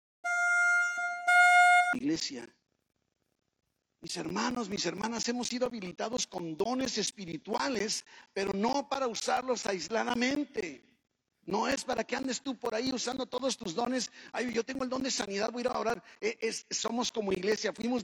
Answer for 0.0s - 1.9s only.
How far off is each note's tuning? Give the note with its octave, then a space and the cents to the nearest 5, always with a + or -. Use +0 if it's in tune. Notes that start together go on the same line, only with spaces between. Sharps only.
F5 +15
F5 +40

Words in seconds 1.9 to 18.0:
iglesia. Mis hermanos, mis hermanas, hemos sido habilitados con dones espirituales, pero no para usarlos aisladamente. No es para que andes tú por ahí usando todos tus dones. Ay, yo tengo el don de sanidad, voy a ir a orar. E, somos como iglesia, fuimos